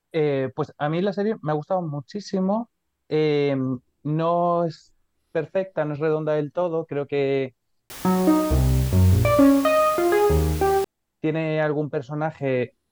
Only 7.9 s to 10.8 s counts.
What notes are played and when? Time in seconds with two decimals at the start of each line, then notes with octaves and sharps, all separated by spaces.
8.05 F#3
8.27 D#4
8.51 C2
8.93 F#2
9.12 A#1
9.25 D5
9.39 C#4
9.65 D#5
9.98 F4
10.12 G#4
10.30 D#2
10.61 G4